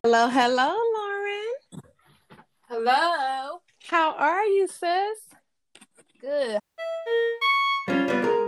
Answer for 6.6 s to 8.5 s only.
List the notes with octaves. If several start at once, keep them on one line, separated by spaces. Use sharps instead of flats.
E5
A#4
C#6
G3 C#4 F4
G3 B3
G#3 A#4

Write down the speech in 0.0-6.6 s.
Hello, hello, Lauren. Hello. How are you, sis? Good.